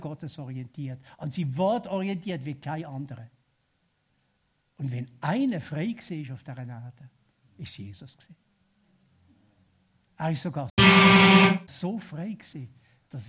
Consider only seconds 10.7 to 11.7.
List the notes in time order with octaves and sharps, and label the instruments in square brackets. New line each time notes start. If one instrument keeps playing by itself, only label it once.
[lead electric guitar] F#3 G3